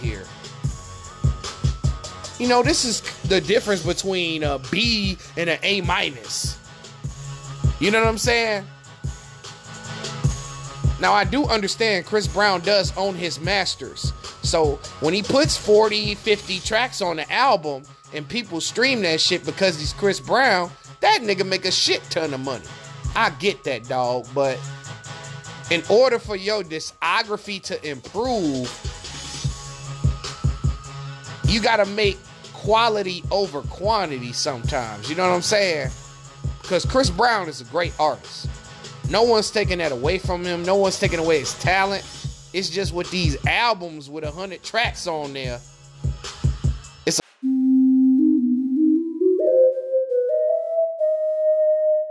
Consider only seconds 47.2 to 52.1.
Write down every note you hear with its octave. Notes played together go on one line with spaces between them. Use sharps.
C4
D#4
B3
C4
D#4
E4
F#4
D#5
C5
C5
B4
D#5
E5
D#5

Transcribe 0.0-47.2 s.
here. You know, this is the difference between a B and an A minus. You know what I'm saying? Now, I do understand Chris Brown does own his masters. So when he puts 40, 50 tracks on the album and people stream that shit because he's Chris Brown, that nigga make a shit ton of money. I get that, dog, but in order for your discography to improve, you got to make quality over quantity sometimes. You know what I'm saying? Because Chris Brown is a great artist. No one's taking that away from him. No one's taking away his talent. It's just with these albums with a hundred tracks on there, it's